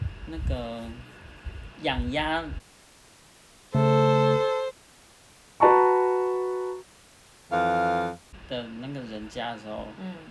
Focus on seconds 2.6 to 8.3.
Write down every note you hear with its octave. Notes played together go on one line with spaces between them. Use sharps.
C#3 A3 A4 C5
F#4 B4 A5 A#5 C#6
F2 E3 F5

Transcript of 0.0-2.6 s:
那个养鸭